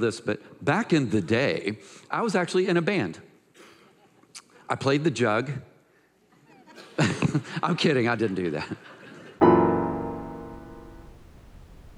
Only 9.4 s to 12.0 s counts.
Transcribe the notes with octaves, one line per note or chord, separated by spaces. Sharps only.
F#2 A#2 E3 F4 A4 B5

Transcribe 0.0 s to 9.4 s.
this, but back in the day, I was actually in a band. I played the jug. I'm kidding, I didn't do that.